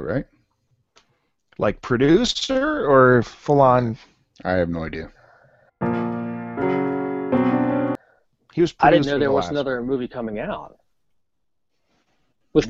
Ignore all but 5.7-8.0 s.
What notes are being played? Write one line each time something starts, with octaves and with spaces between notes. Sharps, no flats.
A#2 F3 A#3
C#3 F#3
B2 F#3 C4
D4
C#4